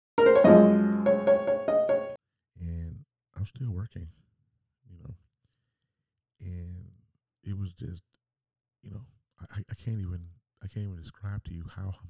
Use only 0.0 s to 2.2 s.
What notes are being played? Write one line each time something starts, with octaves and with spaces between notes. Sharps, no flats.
A#4
C5
C#5
F#2 F3 G#3 D#5
C#5
C#5
C#5
D#5
C#5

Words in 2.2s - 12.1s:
and I'm still working. You know, and it was just, you know, I, I can't even I can't even describe to you how